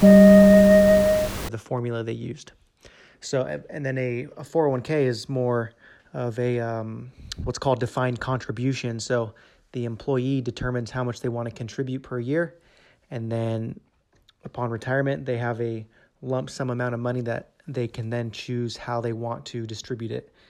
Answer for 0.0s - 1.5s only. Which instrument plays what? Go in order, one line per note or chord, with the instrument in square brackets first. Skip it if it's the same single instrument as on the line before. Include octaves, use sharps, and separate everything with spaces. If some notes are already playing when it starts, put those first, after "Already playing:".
[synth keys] G3 [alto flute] D#5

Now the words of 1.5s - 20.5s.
the formula they used. So, and then a, a 401k is more of a um, what's called defined contribution. So, the employee determines how much they want to contribute per year, and then upon retirement, they have a lump sum amount of money that they can then choose how they want to distribute it.